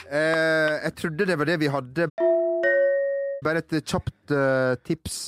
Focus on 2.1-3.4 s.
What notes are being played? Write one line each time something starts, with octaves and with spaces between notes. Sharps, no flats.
F4 E5
C#5 A#6